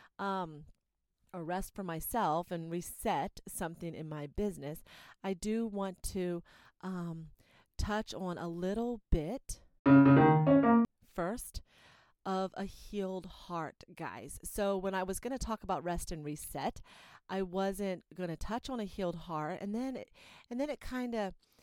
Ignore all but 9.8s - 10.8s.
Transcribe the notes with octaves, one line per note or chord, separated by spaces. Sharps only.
C#3
C#3
D#3
C#4
A#3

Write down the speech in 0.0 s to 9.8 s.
um, or rest for myself and reset something in my business, I do want to um, touch on a little bit